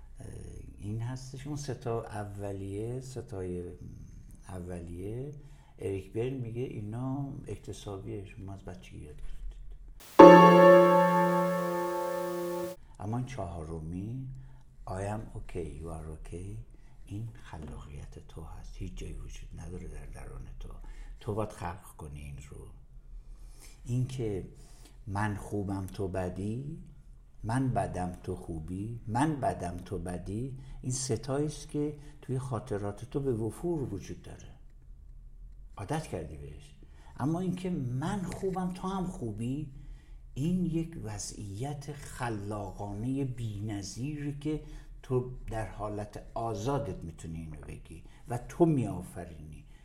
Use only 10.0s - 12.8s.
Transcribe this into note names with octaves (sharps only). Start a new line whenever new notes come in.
F3 A4 C#5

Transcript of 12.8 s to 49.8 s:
اما این چهارمی I am okay, you are okay این خلاقیت تو هست. هیچ جایی وجود نداره در درون تو. تو باید خلق کنی این رو. اینکه من خوبم تو بدی من بدم تو خوبی من بدم تو بدی این ستایی است که توی خاطرات تو به وفور وجود داره. عادت کردی بهش. اما اینکه من خوبم تو هم خوبی این یک وضعیت خلاقانه بینظیری که تو در حالت آزادت می‌تونی اینو بگی و تو میآفرینی